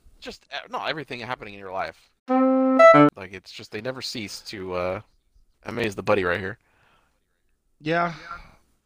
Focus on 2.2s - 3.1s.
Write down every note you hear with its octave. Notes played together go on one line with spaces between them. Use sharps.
C4
E5
D3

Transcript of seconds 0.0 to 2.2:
just uh, no everything happening in your life.